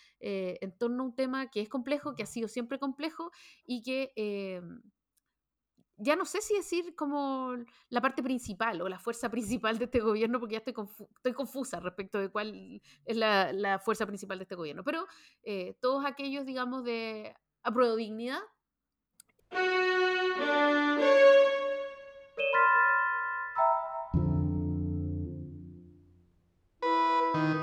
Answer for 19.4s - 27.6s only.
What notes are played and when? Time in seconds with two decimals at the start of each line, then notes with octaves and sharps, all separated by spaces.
19.54 F#4
20.40 D4
21.00 C#5
22.37 A#4 C#5 D5 D#7 E7 G7
22.53 B5 C6 F6 A6 B6
23.55 E5 G5 A#5 B5 E6
24.14 F2 D3 F3
26.82 E4 B4
27.34 D#3